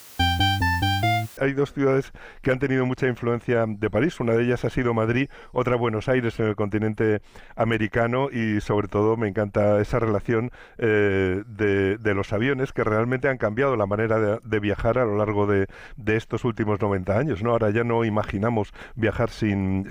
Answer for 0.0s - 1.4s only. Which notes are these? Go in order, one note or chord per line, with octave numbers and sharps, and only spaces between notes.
F2 G5
G2 G5
F2 A5
G2 G5
A2 F5